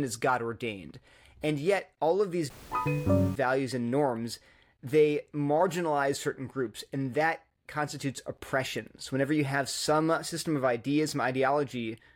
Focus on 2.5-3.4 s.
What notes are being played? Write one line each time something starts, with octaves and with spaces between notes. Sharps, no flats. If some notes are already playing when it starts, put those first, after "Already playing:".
A5 B5 D#6
D3 B4 D#7
G2 C#3 F#3 D5